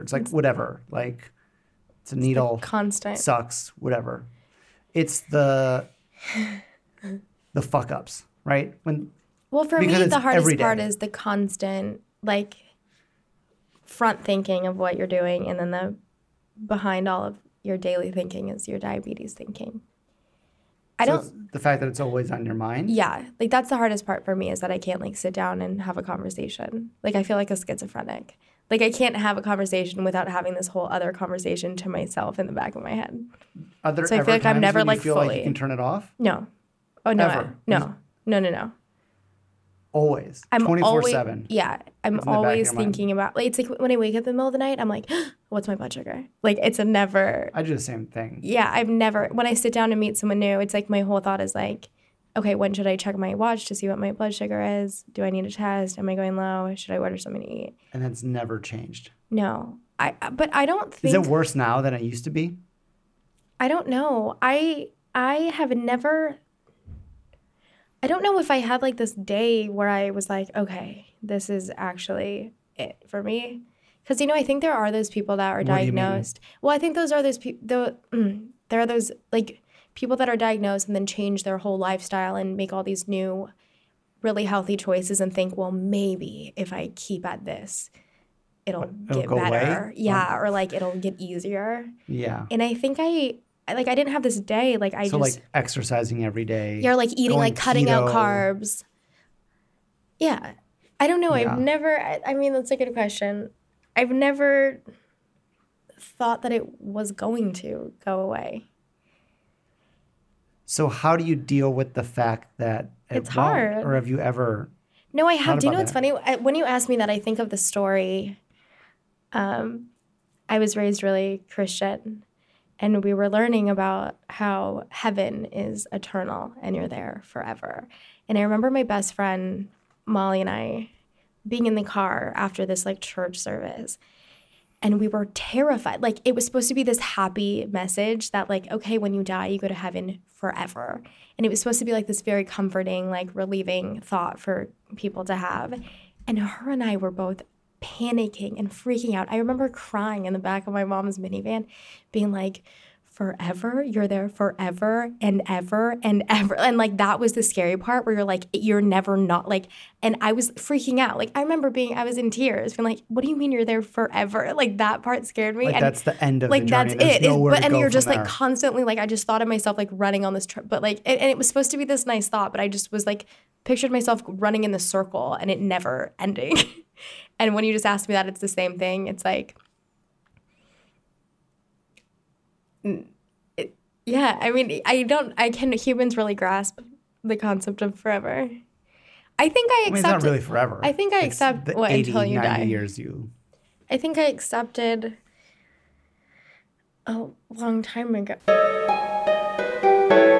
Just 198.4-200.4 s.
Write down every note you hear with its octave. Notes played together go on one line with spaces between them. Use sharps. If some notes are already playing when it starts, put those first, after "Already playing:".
A4 C#5 D#5
G#5
D#5
B4 C5
G4
E4 A4 B4 C#5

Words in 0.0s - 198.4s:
It's like whatever. Like it's a needle constant. sucks, whatever. It's the the fuck ups, right? When Well, for me, the hardest part is the constant, like, front thinking of what you're doing, and then the behind all of your daily thinking is your diabetes thinking. I so don't. the fact that it's always on your mind. Yeah, like that's the hardest part for me is that I can't like sit down and have a conversation. Like I feel like a schizophrenic. Like I can't have a conversation without having this whole other conversation to myself in the back of my head. Are there So I feel like I'm never, when you like, feel like you fully- can turn it off? No. Oh no. Ever? No. No. No. No. Always. I'm 24 always 7. yeah. I'm It's in the back of always thinking about like it's like when I wake up in the middle of the night, I'm like, what's my blood sugar? Like it's a never. I do the same thing. Yeah, I've never when I sit down to meet someone new, it's like my whole thought is like, okay, when should I check my watch to see what my blood sugar is? Do I need a test? Am I going low? Should I order something to eat? And that's never changed. No, I. But I don't Is it worse now than it used to be? I don't know. I I have never I don't know if I had like this day where I was like, okay, this is actually it for me. Cuz you know, I think there are those people that are What do you mean? diagnosed. Well, I think those are those people the mm, there are those like people that are diagnosed and then change their whole lifestyle and make all these new really healthy choices and think, well, maybe if I keep at this, it'll, it'll get go away? better. Yeah, or like it'll get easier Yeah. and I think I I- like I didn't have this day like I So, just like exercising every day. you're like eating like cutting out carbs. Yeah, I don't know. Yeah. I've never. I, I mean, that's a good question. I've never thought that it was going to go away. So, how do you deal with the fact that it It's hard. Or have you ever? No, I have. Do you know what's funny? I, when you ask me that, I think of the story. Um, I was raised really Christian, and we were learning about how heaven is eternal and you're there forever. And I remember my best friend Molly and I being in the car after this like church service, and we were terrified. Like it was supposed to be this happy message that like okay, when you die, you go to heaven forever. And it was supposed to be like this very comforting, like relieving thought for people to have. And her and I were both panicking and freaking out. I remember crying in the back of my mom's minivan, being like, forever. You're there forever and ever and ever. And like that was the scary part where you're like you're never not like and i was freaking out. Like i remember being i was in tears being like what do you mean you're there forever? Like that part scared me Like, and that's the end of like the journey. that's There's it. But and you're just there. like constantly like i just thought of myself like running on this trip but like and, and it was supposed to be this nice thought but i just was like pictured myself running in the circle and it never ending. And when you just asked me that it's the same thing. It's like Mm, it- yeah i mean i don't i can humans really grasp the concept of forever i think i accept. I mean, it's not really forever. I think I It's accept what 80, until you 90 die. years you. I think I accepted a long time ago.